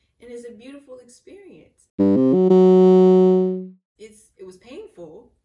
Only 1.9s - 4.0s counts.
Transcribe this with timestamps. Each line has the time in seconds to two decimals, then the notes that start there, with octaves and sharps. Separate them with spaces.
1.99 G2
2.16 C3
2.34 F#3
2.50 F#3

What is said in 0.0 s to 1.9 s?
And it's a beautiful experience.